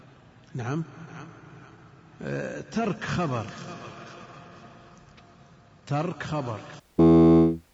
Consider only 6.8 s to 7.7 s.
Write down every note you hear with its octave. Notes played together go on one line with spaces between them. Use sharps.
E2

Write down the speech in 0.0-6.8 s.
نعم. آه، ترك خبر. ترك خبر.